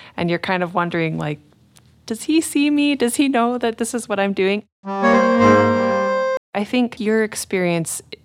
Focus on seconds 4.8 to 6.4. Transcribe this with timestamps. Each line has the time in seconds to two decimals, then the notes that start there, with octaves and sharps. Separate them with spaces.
4.86 G3
5.03 A#3 C#5
5.13 C5
5.21 A#3
5.39 G#2 C5
5.57 A#3
5.75 G3